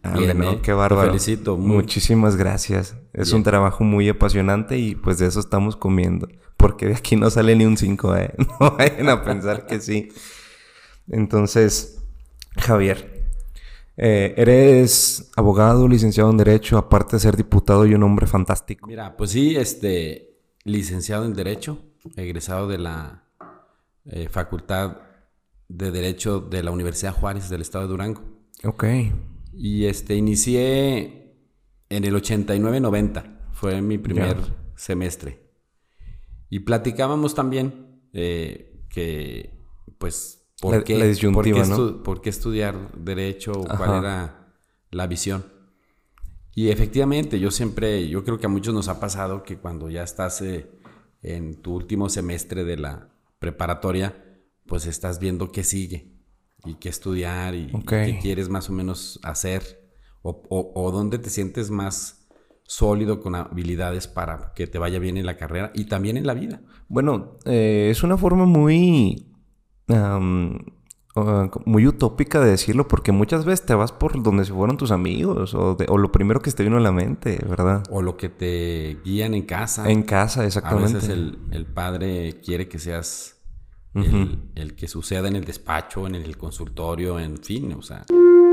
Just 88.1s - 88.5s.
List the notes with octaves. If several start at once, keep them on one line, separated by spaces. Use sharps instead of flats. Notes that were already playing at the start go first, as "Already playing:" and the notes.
Already playing: F4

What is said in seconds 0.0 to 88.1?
Ah, Bien, no, ¿eh? qué bárbaro. Te felicito. Muy... Muchísimas gracias. Es Bien. un trabajo muy apasionante y pues de eso estamos comiendo. Porque de aquí no sale ni un 5, ¿eh? No vayan a pensar que sí. Entonces... Javier, eh, eres abogado, licenciado en Derecho, aparte de ser diputado y un hombre fantástico. Mira, pues sí, este, licenciado en Derecho, egresado de la eh, Facultad de Derecho de la Universidad Juárez del Estado de Durango. Ok. Y este, inicié en el 89-90, fue mi primer semestre. Y platicábamos también eh, que, pues, ¿Por, La- qué, la por qué por qué estudiar derecho? Ajá. ¿Cuál era la visión? Y efectivamente, yo siempre, yo creo que a muchos nos ha pasado que cuando ya estás eh, en tu último semestre de la preparatoria, pues estás viendo qué sigue y qué estudiar y, qué quieres más o menos hacer o, o- o dónde te sientes más sólido con habilidades para que te vaya bien en la carrera y también en la vida. Bueno, eh, es una forma muy... muy utópica de decirlo porque muchas veces te vas por donde se fueron tus amigos o, de- o lo primero que te vino a la mente, ¿verdad? O lo que te guían en casa. En casa, A exactamente. veces el, el padre quiere que seas El, el que suceda en el despacho, en el consultorio, en fin, o sea.